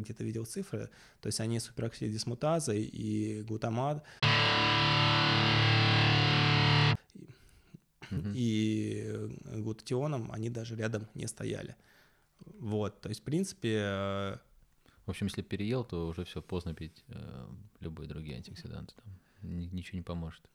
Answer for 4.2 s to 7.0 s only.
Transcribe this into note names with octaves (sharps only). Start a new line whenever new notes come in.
A2 D3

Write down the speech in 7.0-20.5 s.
и, mm-hmm. и глутатионом, они даже рядом не стояли. Вот, то есть, в принципе... Э, в общем, если переел, то уже все поздно пить э, любые другие антиоксиданты. Там ничего не поможет.